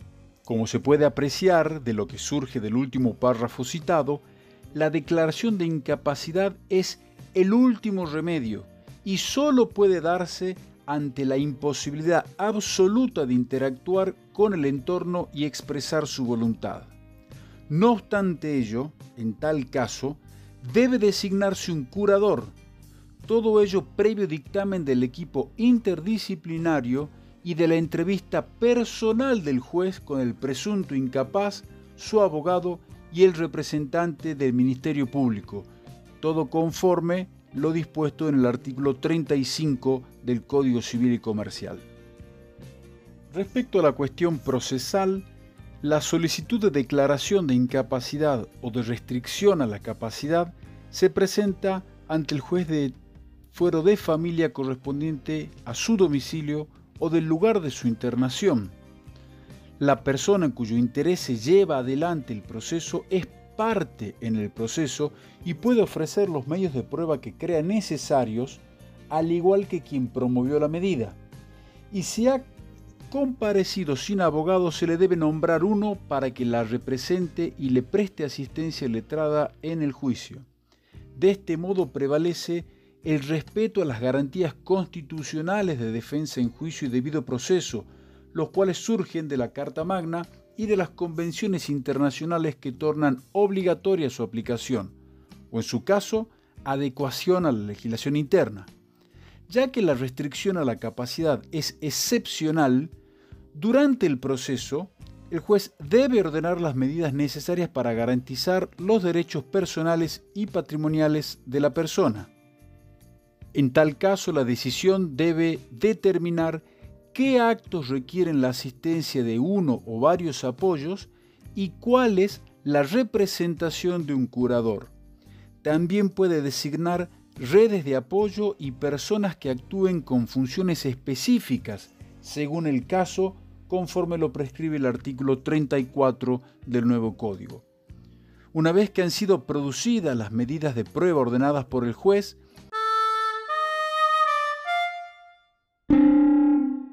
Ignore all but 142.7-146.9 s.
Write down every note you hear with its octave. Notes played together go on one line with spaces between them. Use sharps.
A4
D#5
D5
F5
C4 D4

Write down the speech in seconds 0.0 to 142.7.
Como se puede apreciar de lo que surge del último párrafo citado, la declaración de incapacidad es el último remedio y solo puede darse ante la imposibilidad absoluta de interactuar con el entorno y expresar su voluntad. No obstante ello, en tal caso, debe designarse un curador, todo ello previo dictamen del equipo interdisciplinario y de la entrevista personal del juez con el presunto incapaz, su abogado y el representante del Ministerio Público, todo conforme lo dispuesto en el artículo 35 del Código Civil y Comercial. Respecto a la cuestión procesal, La solicitud de declaración de incapacidad o de restricción a la capacidad se presenta ante el juez de fuero de familia correspondiente a su domicilio o del lugar de su internación. La persona en cuyo interés se lleva adelante el proceso es parte en el proceso y puede ofrecer los medios de prueba que crea necesarios, al igual que quien promovió la medida. Y si ha comparecido sin abogado, se le debe nombrar uno para que la represente y le preste asistencia letrada en el juicio. De este modo prevalece el respeto a las garantías constitucionales de defensa en juicio y debido proceso, los cuales surgen de la Carta Magna y de las convenciones internacionales que tornan obligatoria su aplicación, o en su caso, adecuación a la legislación interna. Ya que la restricción a la capacidad es excepcional, durante el proceso, el juez debe ordenar las medidas necesarias para garantizar los derechos personales y patrimoniales de la persona. En tal caso, la decisión debe determinar qué actos requieren la asistencia de uno o varios apoyos y cuál es la representación de un curador. También puede designar redes de apoyo y personas que actúen con funciones específicas, según el caso, conforme lo prescribe el artículo 34 del nuevo código. Una vez que han sido producidas las medidas de prueba ordenadas por el juez,